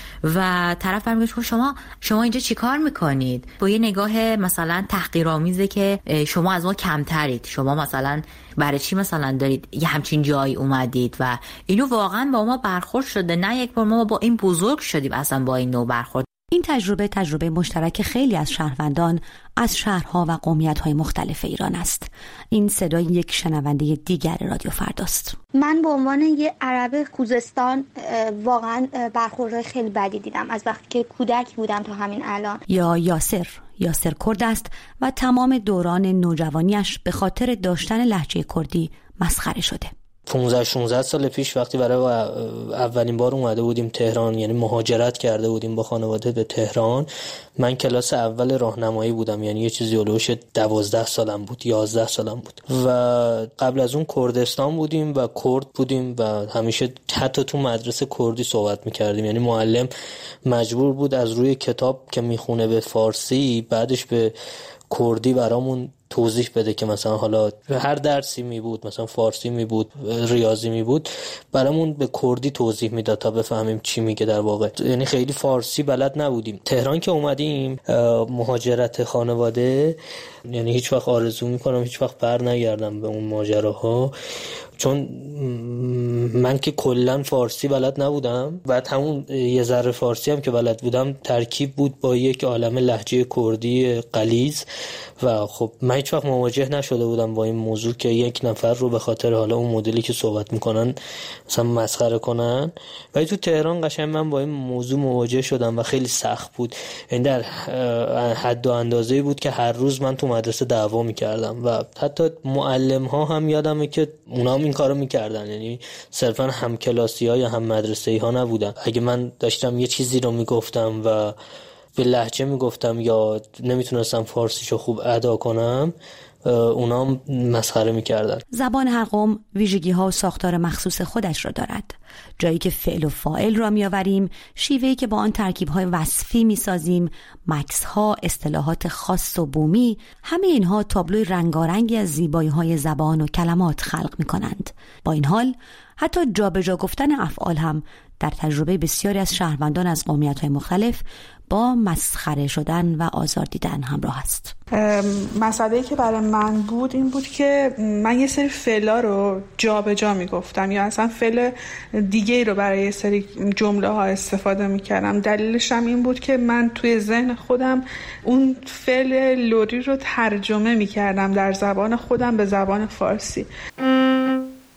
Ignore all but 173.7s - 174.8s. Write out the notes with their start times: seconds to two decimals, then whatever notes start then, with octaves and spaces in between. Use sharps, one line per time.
173.80 C4